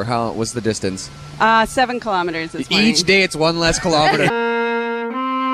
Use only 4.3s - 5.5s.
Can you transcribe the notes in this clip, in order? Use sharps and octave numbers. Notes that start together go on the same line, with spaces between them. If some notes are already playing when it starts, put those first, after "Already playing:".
Already playing: A#3
C4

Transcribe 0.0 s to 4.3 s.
How was the distance? Uh, seven kilometers this morning. Each day it's one less kilometer.